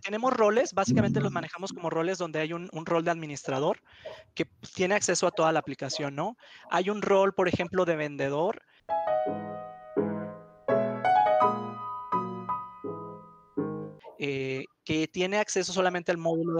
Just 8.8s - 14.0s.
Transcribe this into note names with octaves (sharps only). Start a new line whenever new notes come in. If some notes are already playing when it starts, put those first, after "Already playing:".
E5 G#5
D#5 F#5
G#2 E3 G#3
G#2 E3 G#3
B2 G#3 C#5 E5
F#5
G#5
D#5 F#5
A#2 G#3 B5 D#6
A#2 F#3 B5 D#6
B5 D#6
G#2 E3 G#3
G#2 D#3 G#3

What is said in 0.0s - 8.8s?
Tenemos roles, básicamente los manejamos como roles donde hay un, rol de administrador que tiene acceso a toda la aplicación, ¿no? Hay un rol, por ejemplo, de vendedor